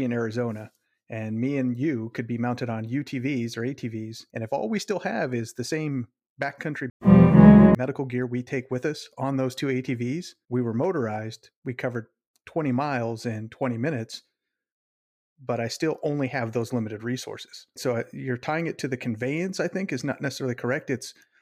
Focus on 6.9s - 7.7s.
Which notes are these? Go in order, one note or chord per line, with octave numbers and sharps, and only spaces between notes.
E2 B2 F3 G3
D2 C#3 E3 F#3 G#3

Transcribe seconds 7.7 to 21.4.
medical gear we take with us on those two ATVs, we were motorized. We covered 20 miles in 20 minutes, but I still only have those limited resources. So uh, you're tying it to the conveyance, I think, is not necessarily correct. It's